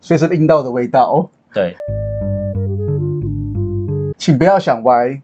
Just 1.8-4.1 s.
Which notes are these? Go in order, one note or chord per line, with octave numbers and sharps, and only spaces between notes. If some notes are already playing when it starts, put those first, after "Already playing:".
Already playing: D5
G#1
G2
G2 A#4
G4
G#4
D3
F4
G#1 F4
D4
G2 F4
D3 G#4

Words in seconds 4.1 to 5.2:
请不要想歪。